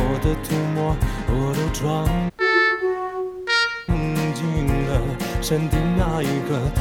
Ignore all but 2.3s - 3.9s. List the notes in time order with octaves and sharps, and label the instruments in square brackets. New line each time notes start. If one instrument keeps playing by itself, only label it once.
[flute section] F#4 [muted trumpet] A4
[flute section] F4
F#4
F#4
[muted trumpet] A#4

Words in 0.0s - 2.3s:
的涂抹，我都装